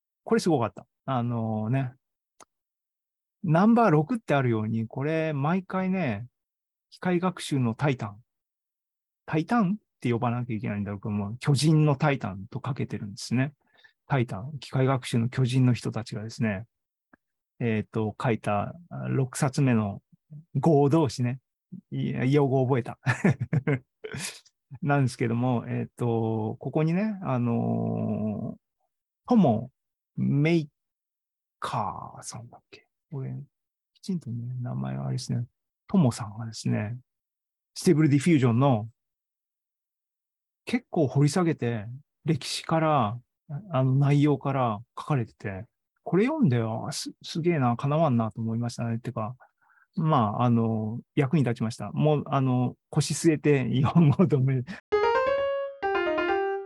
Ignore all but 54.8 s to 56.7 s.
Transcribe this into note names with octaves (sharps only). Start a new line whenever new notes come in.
G#4
A#4
C5
C#5
C#5
G4
F4
D#4
F4
G4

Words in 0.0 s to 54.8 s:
これすごかった。あのね、ナンバー6ってあるように、これ毎回ね、機械学習のタイタン。タイタンって呼ばなきゃいけないんだろうけども、巨人のタイタンとかけてるんですね。タイタン、機械学習の巨人の人たちがですね、えっ、と、書いた6冊目の 合同詞ね。用語を覚えた。なんですけども、えっ、と、ここにね、あのーともメイクスさんだっけ？これ、きちんとね、名前はあれですね、ともさんがですね、ステーブルディフュージョンの結構掘り下げて、歴史から、あの内容から書かれてて、これ読んで、あ、す、すげえな、敵わんなと思いましたね。ってか、まあ、あの、役に立ちました。もう、あの、腰据えて読もうと思う。